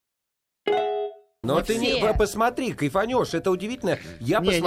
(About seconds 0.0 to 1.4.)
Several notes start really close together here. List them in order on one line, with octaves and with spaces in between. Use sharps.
G#4 F#5 E5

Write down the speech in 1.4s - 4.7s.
Но ты не все. посмотри, кайфанешь, это удивительно. Я не, посмотрел.